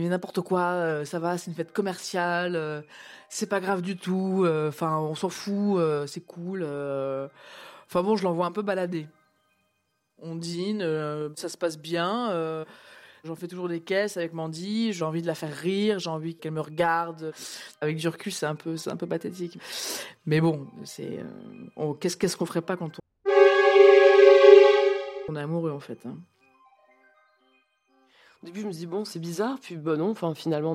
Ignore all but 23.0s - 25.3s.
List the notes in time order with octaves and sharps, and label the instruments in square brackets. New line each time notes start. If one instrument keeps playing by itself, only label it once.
[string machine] G4 G#4 C#5